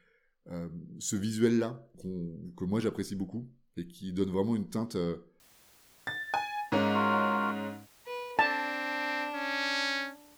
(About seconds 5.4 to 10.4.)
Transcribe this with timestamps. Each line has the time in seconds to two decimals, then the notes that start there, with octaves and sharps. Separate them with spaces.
6.07 A6
6.34 G#5
6.72 G#2 G#3 A#3 C#4
6.95 F4 F#4 A#4
8.06 B4
8.39 C4 D4 A5
9.34 C#4